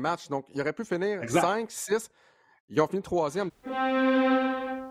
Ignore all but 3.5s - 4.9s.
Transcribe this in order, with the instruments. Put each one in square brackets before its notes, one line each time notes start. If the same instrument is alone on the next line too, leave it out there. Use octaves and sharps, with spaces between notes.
[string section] C4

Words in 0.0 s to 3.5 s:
matchs. Donc, ils auraient pu finir cinq, six. Ils ont fini troisième.